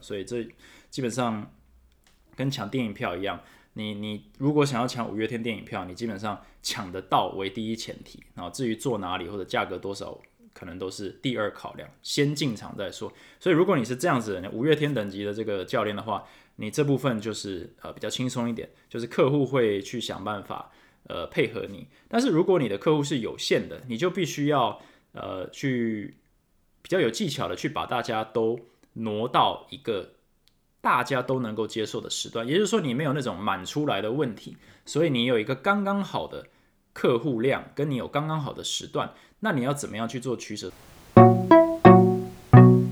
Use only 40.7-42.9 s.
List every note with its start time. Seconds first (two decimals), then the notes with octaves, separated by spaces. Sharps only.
41.17 A#2 F#3 F#4
41.51 E4
41.85 A#2 F#3 F#4
42.53 B2 F#3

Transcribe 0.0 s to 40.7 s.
所以这基本上。跟抢电影票一样。你你如果想要抢五月天电影票，你基本上抢得到为第一前提，然后至于坐哪里或者价格多少，可能都是第二考量，先进场再说。所以如果你是这样子的五月天等级的这个教练的话，你这部分就是呃比较轻松一点，就是客户会去想办法呃配合你。但是如果你的客户是有限的，你就必须要呃去比较有技巧的去把大家都挪到一个。大家都能够接受的时段，也就是说，你没有那种满出来的问题，所以你有一个刚刚好的客户量，跟你有刚刚好的时段，那你要怎么样去做取舍？